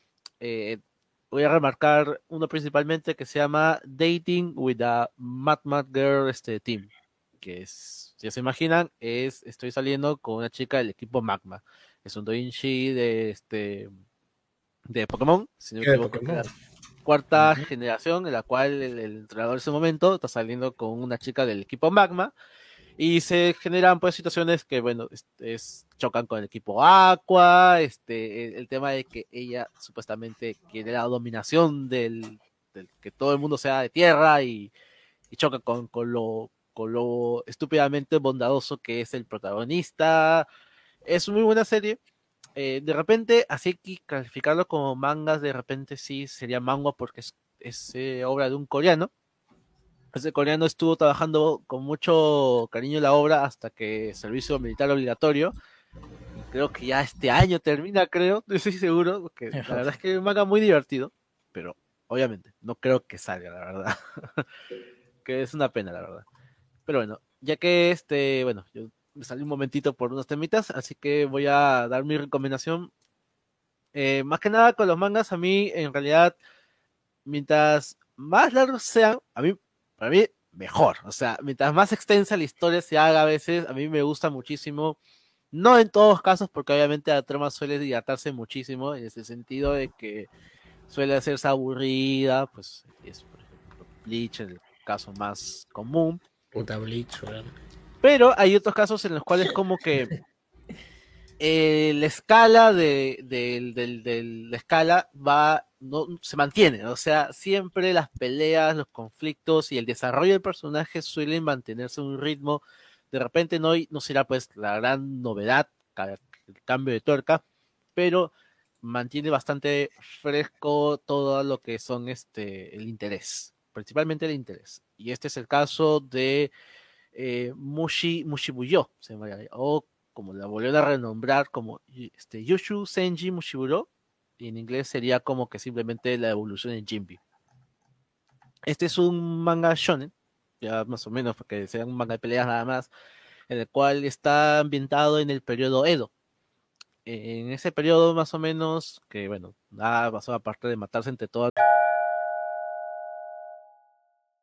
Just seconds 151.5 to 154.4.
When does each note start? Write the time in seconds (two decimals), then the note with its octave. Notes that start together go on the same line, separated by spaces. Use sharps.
151.57 D#5 F5 G#5 F#6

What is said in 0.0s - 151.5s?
Eh, voy a remarcar uno principalmente que se llama Dating with a Mad Mad Girl este, Team, que es, si se imaginan, es estoy saliendo con una chica del equipo Magma. Es un doujinshi de este de Pokémon, si no me equivoco, la cuarta Ujú. generación en la cual el, el entrenador en ese momento está saliendo con una chica del equipo Magma y se generan pues situaciones que bueno es, es- chocan con el equipo Aqua este el, el tema de que ella supuestamente quiere la dominación del, del que todo el mundo sea de tierra y, y choca con, con lo con lo estúpidamente bondadoso que es el protagonista es una muy buena serie eh, de repente, así que calificarlo como mangas, de repente sí sería manga porque es, es, eh, obra de un coreano. Ese coreano estuvo trabajando con mucho cariño la obra hasta que servicio militar obligatorio. Creo que ya este año termina, creo, no estoy seguro, porque la verdad es que es un manga muy divertido, pero obviamente no creo que salga, la verdad. que es una pena, la verdad. Pero bueno, ya que este, bueno, yo me salí un momentito por unos temitas, así que voy a dar mi recomendación. Eh, más que nada con los mangas, a mí en realidad, mientras más largos sean, a mí, para mí, mejor. O sea, mientras más extensa la historia se haga a veces, a mí me gusta muchísimo. No en todos casos, porque obviamente la trama suele dilatarse muchísimo, en ese sentido de que suele hacerse aburrida, pues es por ejemplo Bleach, el caso más común. Puta Bleach, weón. Pero hay otros casos en los cuales como que eh, la escala de, la escala va, no, se mantiene, o sea, siempre las peleas, los conflictos y el desarrollo del personaje suelen mantenerse a un ritmo, de repente no, no será pues la gran novedad, el cambio de tuerca, pero mantiene bastante fresco todo lo que son este el interés, principalmente el interés. Y este es el caso de eh, Mushi Mushibuyo, o como la volvieron a renombrar como este, Yushu Senji Mushiburo, y en inglés sería como que simplemente la evolución de Jinbi. Este es un manga shonen, ya más o menos, porque sea un manga de peleas nada más, en el cual está ambientado en el periodo Edo. En ese periodo más o menos, que bueno, nada pasó aparte de matarse entre todo